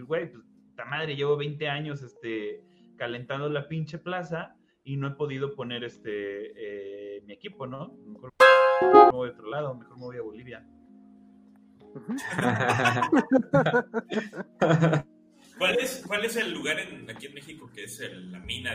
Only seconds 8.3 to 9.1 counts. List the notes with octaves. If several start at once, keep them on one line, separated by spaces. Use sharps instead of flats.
C5 F5 G#5 C6 D#6 E6
F#4
D4 F4 G#4 G5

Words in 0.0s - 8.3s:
güey pues ta madre llevo 20 años este calentando la pinche plaza y no he podido poner este eh, mi equipo no mejor